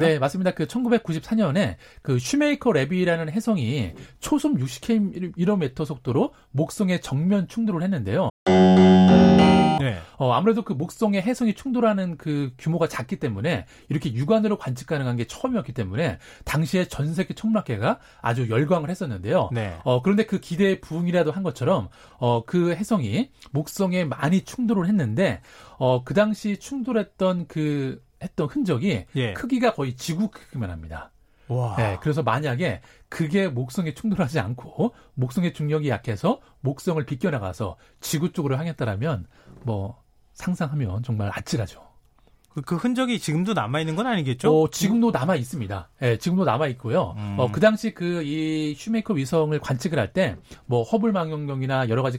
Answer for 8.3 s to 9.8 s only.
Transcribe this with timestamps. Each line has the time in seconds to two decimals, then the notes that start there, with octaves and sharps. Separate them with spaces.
8.47 F#2
8.77 F#2
9.08 D#2
9.39 D#3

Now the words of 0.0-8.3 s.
네, 맞습니다. 그 1994년에 그 슈메이커 레비라는 혜성이 초속 60km 속도로 목성에 정면 충돌을 했는데요.